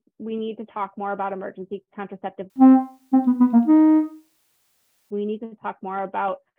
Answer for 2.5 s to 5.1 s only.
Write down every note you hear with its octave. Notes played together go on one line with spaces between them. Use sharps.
C4
C4
B3
B3
A#3
D#4